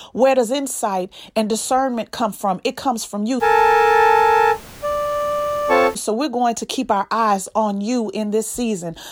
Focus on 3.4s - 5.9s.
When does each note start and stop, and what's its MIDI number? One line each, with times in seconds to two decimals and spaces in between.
3.42 4.51 69
3.42 4.51 70
3.42 4.51 80
3.42 4.51 81
4.83 5.69 74
5.69 5.87 60
5.69 5.87 65
5.69 5.87 69
5.69 5.87 73
5.69 5.87 81
5.69 5.87 85